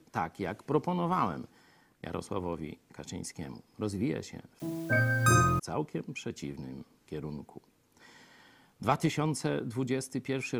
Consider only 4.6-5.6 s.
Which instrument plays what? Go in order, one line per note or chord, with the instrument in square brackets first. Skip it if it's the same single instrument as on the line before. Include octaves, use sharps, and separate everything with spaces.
[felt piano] E3
[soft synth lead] A#2 [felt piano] C4 D#5 C#7 [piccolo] G6
[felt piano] F1 F3 F4 [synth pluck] D#6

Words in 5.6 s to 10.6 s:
całkiem przeciwnym kierunku. 2021